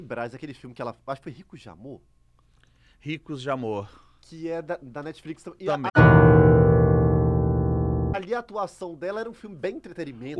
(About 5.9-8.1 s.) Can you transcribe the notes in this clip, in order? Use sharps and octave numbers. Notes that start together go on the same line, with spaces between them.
A1 D#2 B2 D#4 D#5 F#6